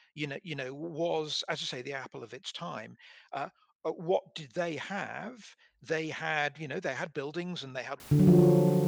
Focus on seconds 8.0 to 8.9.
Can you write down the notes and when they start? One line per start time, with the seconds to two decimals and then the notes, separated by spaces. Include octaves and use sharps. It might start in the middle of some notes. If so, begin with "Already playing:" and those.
8.11 D3
8.19 F#3
8.27 F3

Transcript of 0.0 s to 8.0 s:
you know you know was as i say the apple of its time uh, uh, what did they have they had you know they had buildings and they had